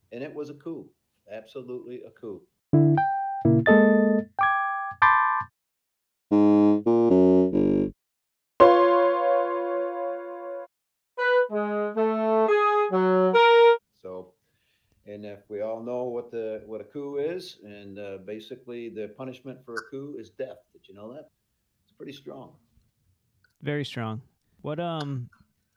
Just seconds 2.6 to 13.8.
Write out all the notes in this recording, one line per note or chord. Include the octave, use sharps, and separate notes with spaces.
D3 E4
G5
A#2 C#3 A#3 E4
G#3 A#3 A4 D#5 A6
G5 D6 G#6
A5 B5 C6 D6 G6 A6
G#2
A#2
F#2
G1
F4 B4 C#5 C6
B4
G#3
A3
G#4
F#3
A#4